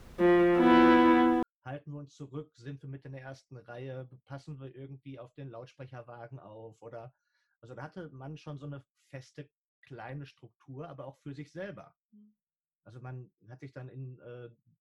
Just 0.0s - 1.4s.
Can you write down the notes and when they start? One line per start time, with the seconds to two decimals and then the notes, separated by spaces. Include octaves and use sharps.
0.20 F3
0.58 B3 E4